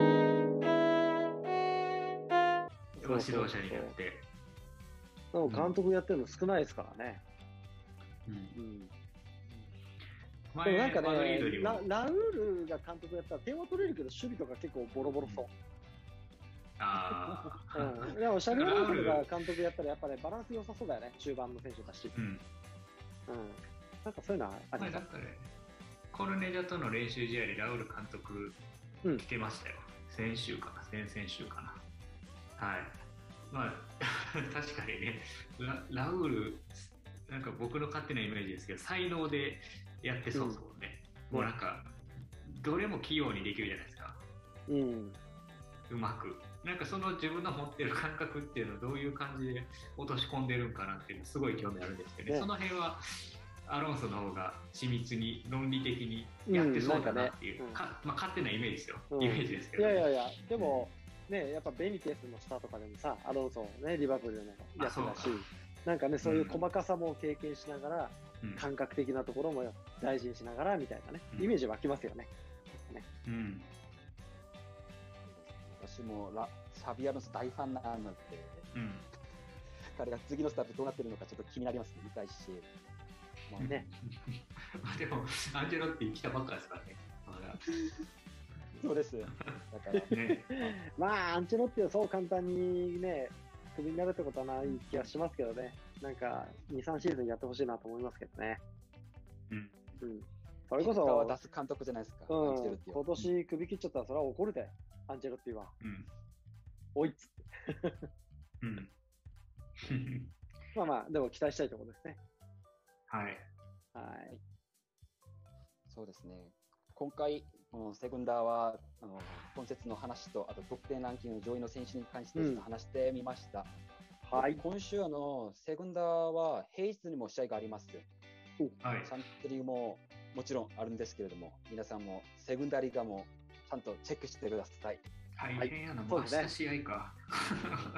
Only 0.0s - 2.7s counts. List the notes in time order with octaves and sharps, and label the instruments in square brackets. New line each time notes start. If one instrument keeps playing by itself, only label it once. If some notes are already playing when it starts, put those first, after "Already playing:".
Already playing: [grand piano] D#3 G#3 B3 D4 [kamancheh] D#4
[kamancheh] E4
F#4
F4